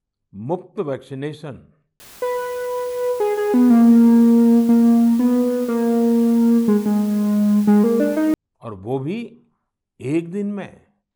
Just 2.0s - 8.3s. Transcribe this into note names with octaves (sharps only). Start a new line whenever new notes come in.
B4
G#4
G#4
B3
A#3
A#3
B3
A#3
G#3
G#3
G#3
A#3
D4
D#4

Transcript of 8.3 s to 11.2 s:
और वो भी एक दिन में,